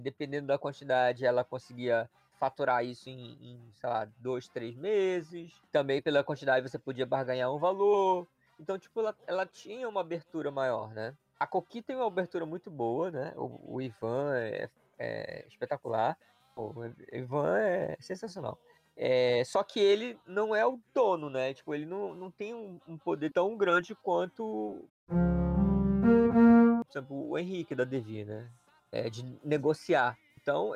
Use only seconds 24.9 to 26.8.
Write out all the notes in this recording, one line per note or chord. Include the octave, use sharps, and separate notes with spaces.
C#2 C#3 F3
G3
A#3
A#3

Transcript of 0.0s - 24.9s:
dependendo da quantidade, ela conseguia faturar isso em, em, sei lá, dois, três meses. Também pela quantidade você podia barganhar um valor. Então, tipo, ela, ela tinha uma abertura maior, né? A Coqui tem uma abertura muito boa, né? O, o Ivan é é espetacular. O Ivan é sensacional. É, só que ele não é o dono, né? Tipo, ele não, não tem um, um poder tão grande quanto,